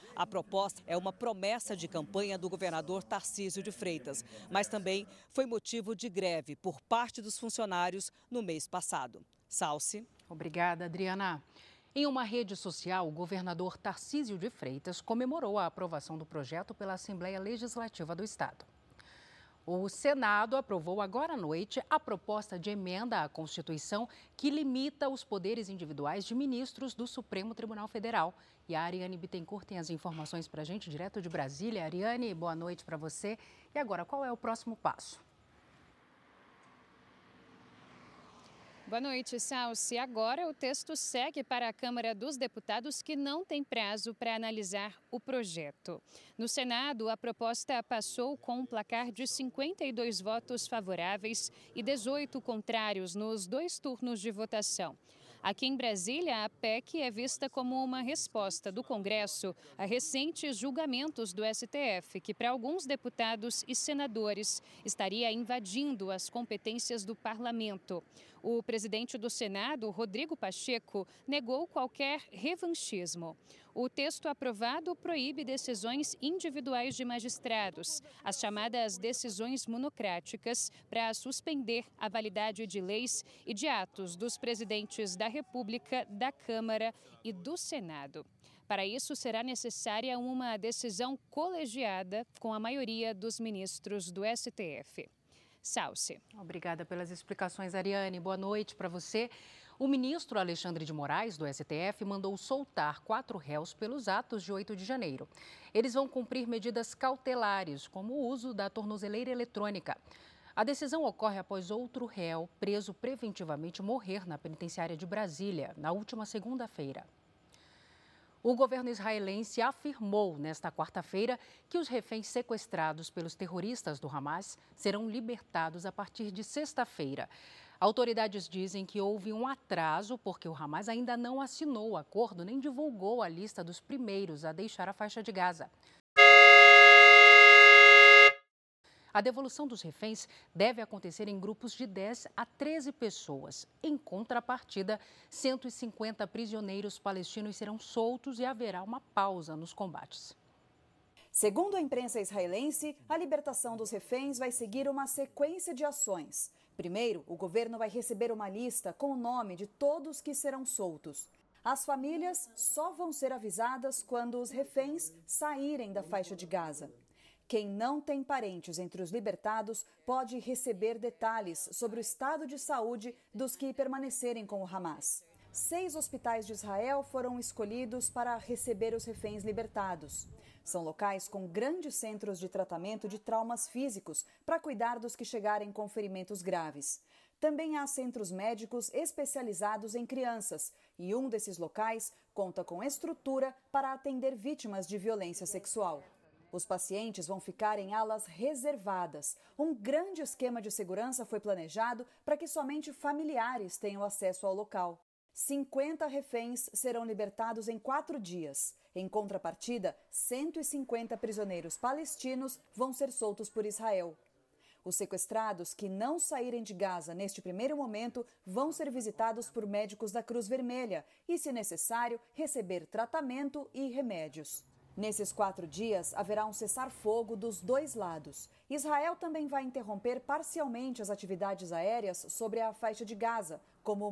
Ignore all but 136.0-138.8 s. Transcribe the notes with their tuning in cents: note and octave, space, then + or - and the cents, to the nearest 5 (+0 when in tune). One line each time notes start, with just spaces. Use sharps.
G#4 +0 C#5 +0 F5 +15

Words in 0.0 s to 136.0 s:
A proposta é uma promessa de campanha do governador Tarcísio de Freitas, mas também foi motivo de greve por parte dos funcionários no mês passado. Salce. Obrigada, Adriana. Em uma rede social, o governador Tarcísio de Freitas comemorou a aprovação do projeto pela Assembleia Legislativa do Estado. O Senado aprovou agora à noite a proposta de emenda à Constituição que limita os poderes individuais de ministros do Supremo Tribunal Federal. E a Ariane Bittencourt tem as informações para a gente direto de Brasília. Ariane, boa noite para você. E agora, qual é o próximo passo? Boa noite, Salsi. Agora o texto segue para a Câmara dos Deputados, que não tem prazo para analisar o projeto. No Senado, a proposta passou com um placar de 52 votos favoráveis e 18 contrários nos dois turnos de votação. Aqui em Brasília, a PEC é vista como uma resposta do Congresso a recentes julgamentos do STF, que para alguns deputados e senadores estaria invadindo as competências do parlamento. O presidente do Senado, Rodrigo Pacheco, negou qualquer revanchismo. O texto aprovado proíbe decisões individuais de magistrados, as chamadas decisões monocráticas, para suspender a validade de leis e de atos dos presidentes da República, da Câmara e do Senado. Para isso, será necessária uma decisão colegiada com a maioria dos ministros do STF. Salce. Obrigada pelas explicações, Ariane. Boa noite para você. O ministro Alexandre de Moraes, do STF, mandou soltar quatro réus pelos atos de 8 de janeiro. Eles vão cumprir medidas cautelares, como o uso da tornozeleira eletrônica. A decisão ocorre após outro réu, preso preventivamente, morrer na penitenciária de Brasília, na última segunda-feira. O governo israelense afirmou nesta quarta-feira que os reféns sequestrados pelos terroristas do Hamas serão libertados a partir de sexta-feira. Autoridades dizem que houve um atraso porque o Hamas ainda não assinou o acordo nem divulgou a lista dos primeiros a deixar a faixa de Gaza.